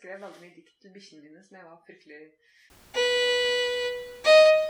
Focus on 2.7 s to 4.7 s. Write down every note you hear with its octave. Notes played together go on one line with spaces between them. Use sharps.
B4
D#5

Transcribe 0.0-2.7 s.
skrev veldig mye dikt til bikkjene mine som jeg var fryktelig